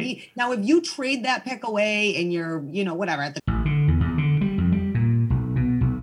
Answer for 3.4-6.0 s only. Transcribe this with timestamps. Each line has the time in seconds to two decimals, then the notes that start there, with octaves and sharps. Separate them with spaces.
3.47 A1
3.65 D3
3.88 E2
4.00 E2
4.18 D3
4.41 G3
4.58 F2
4.72 G3
4.95 A#2
5.30 B1
5.56 B2
5.81 B1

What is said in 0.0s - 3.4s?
need now if you trade that pick away and you're, you know, whatever at the